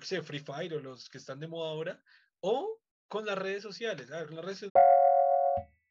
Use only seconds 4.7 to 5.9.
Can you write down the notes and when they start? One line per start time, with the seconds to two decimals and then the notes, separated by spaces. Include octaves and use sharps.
4.75 C#5 F5 F#5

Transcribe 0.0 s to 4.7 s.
que sé, Free Fire o los que están de moda ahora, o con las redes sociales. A ver, las redes